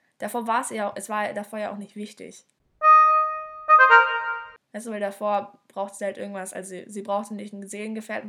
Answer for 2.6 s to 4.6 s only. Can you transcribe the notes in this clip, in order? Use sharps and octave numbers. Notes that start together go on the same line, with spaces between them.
D#5
D#5
C5
A#4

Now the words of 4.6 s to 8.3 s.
Weißt du, weil davor braucht sie halt irgendwas, also sie, sie brauchte nicht einen Seelengefährten,